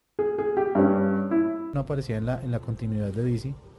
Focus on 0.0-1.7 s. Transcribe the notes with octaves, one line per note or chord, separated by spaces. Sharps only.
G#4
G#4
G4
G2 G3 C#4
E4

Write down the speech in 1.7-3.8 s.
no aparecía en la, en la continuidad de DC,